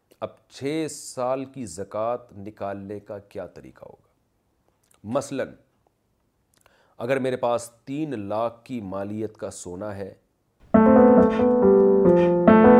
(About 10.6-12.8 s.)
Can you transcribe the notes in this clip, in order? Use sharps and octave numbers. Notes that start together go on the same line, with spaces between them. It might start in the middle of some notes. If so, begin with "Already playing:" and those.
A3
C4
B3
A3
B3
G3
F3
A3
B3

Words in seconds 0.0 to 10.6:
اب چھ سال کی زکوٰۃ نکالنے کا کیا طریقہ ہوگا مثلا اگر میرے پاس تین لاکھ کی مالیت کا سونا ہے